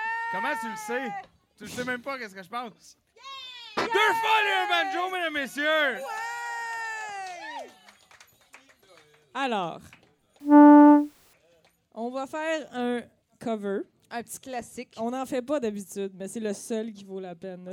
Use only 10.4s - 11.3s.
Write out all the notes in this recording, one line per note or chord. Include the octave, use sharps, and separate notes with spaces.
D4